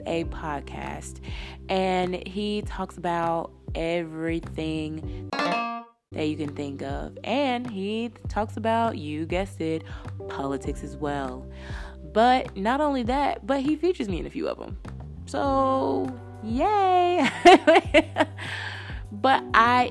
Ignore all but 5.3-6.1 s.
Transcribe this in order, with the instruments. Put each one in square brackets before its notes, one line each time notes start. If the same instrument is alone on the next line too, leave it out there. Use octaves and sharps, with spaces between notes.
[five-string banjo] C#4
D4
F3
A#3